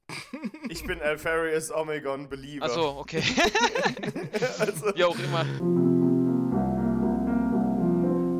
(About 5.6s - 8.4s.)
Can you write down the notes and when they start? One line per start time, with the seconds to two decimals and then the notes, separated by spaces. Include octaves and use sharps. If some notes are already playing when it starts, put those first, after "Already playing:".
Already playing: C3 F3 A#3
5.76 C3
6.02 C3
6.26 A#3
6.52 C2
6.77 A#3
7.02 C2
7.27 A#3
7.52 C2
7.78 F3
8.03 C4